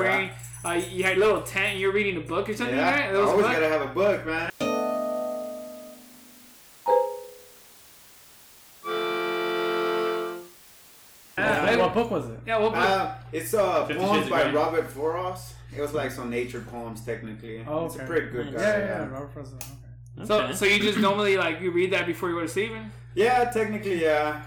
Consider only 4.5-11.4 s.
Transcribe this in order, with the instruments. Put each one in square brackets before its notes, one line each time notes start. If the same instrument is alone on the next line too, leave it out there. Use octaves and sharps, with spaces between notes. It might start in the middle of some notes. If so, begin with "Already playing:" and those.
[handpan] A3 B3 D4 [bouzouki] D#5
[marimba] G#4 B4 C5 G#5 A#5
[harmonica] F3 A3 D6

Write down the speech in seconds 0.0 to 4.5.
wearing. Uh, you had a little tent. You're reading a book or something, Yeah, right? I That was a always gotta have a book, man.